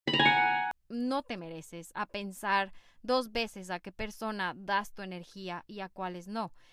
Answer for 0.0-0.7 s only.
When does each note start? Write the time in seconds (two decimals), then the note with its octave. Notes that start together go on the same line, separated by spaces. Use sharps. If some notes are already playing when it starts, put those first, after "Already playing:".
0.07 B5
0.13 A#5
0.19 G#5
0.25 F#5